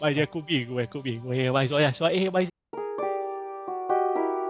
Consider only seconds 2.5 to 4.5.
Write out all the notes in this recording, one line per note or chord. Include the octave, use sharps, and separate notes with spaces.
G#4 A#4
G4 D5
F#4
F#4 G4 D#5
E4 A#4 E5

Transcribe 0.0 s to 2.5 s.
mas é comigo, é comigo. É, mas olha só, é, mas